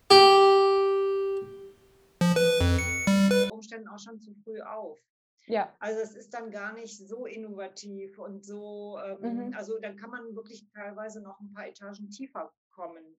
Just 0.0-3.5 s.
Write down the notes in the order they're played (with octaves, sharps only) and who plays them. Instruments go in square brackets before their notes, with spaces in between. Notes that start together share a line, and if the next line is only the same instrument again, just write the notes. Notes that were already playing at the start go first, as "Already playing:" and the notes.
[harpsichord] G4
[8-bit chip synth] F3
B4
F2
C#7
G3
B4